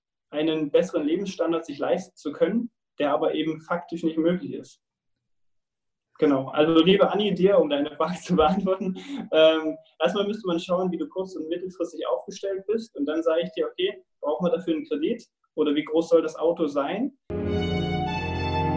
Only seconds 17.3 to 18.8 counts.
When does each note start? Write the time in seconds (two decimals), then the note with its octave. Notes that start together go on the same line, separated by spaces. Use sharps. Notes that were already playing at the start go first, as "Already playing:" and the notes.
Already playing: G1 F2 D3 F3 G#3
17.51 F#5
18.07 F2 C3 D#3 A5
18.35 A5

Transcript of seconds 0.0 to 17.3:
einen besseren Lebensstandard sich leisten zu können, der aber eben faktisch nicht möglich ist. Genau, also liebe Anni, dir, um deine Frage zu beantworten, ähm, erstmal müsste man schauen, wie du kurz- und mittelfristig aufgestellt bist und dann sage ich dir, okay, brauchen wir dafür einen Kredit oder wie groß soll das Auto sein?